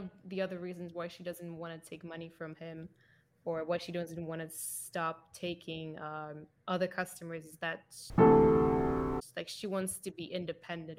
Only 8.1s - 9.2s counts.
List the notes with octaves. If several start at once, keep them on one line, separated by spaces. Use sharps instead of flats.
D2 C3 E3 A3 A4